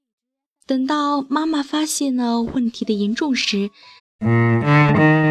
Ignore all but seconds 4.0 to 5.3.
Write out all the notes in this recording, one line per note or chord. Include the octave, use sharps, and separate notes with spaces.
A#2
D3
D#3